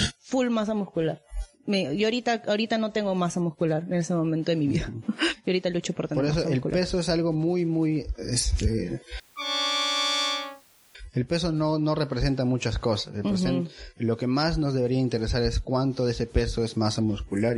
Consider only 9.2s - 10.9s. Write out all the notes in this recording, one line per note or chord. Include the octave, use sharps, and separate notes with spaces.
C#4 D4 C#6 D6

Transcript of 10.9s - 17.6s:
el peso no, no representa muchas cosas. Representa- Lo que más nos debería interesar es cuánto de ese peso es masa muscular